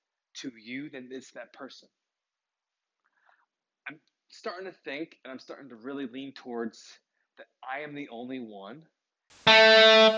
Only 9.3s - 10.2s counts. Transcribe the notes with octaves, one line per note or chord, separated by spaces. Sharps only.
A3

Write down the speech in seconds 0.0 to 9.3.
to you than it's that person? I'm starting to think and I'm starting to really lean towards that I am the only one